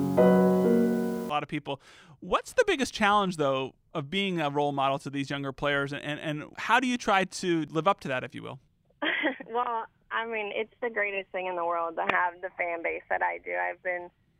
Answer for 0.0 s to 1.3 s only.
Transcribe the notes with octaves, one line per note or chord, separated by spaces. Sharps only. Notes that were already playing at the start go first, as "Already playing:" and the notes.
Already playing: F#2 C#3
F#3 B4 D#5
A#3